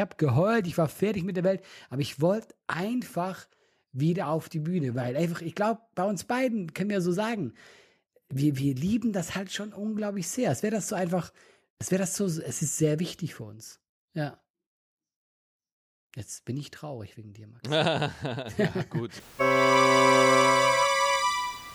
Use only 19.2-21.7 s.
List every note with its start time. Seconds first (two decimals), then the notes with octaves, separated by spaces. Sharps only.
19.40 C3 C5 C#5 E5 B5 D6